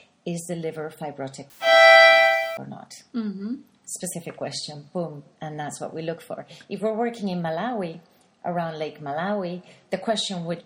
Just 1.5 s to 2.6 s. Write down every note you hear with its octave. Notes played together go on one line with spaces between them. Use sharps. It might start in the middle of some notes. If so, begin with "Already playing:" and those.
E5 G5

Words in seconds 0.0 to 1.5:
is the liver fibrotic